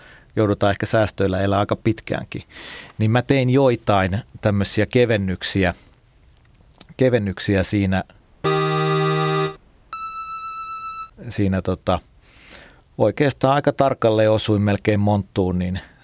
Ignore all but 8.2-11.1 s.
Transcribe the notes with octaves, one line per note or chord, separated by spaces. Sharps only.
D#3 G4 D#6
E6